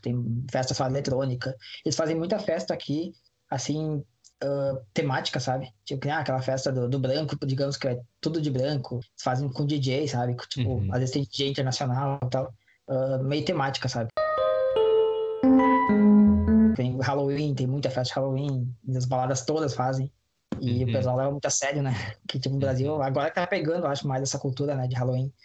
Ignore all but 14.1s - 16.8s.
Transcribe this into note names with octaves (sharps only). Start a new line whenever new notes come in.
D#5
C5
A4
C4
B5
G#3
E2
A3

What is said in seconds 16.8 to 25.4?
Tem Halloween, tem muita festa de Halloween. As baladas todas fazem. E uhum. o pessoal leva muito a sério, né? Que tipo, no Brasil, agora tá pegando, acho, mais essa cultura, né, de Halloween.